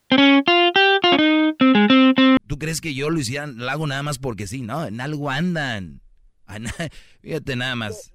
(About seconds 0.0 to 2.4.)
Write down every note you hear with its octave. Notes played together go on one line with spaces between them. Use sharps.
C4
C#4
F4
G4
F4
C#4
D#4
C4
G#3
C4
C4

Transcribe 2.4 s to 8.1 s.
¿Tú crees que yo lo hiciera, lo hago nada más porque sí? No, en algo andan. Ana- Fíjate nada más.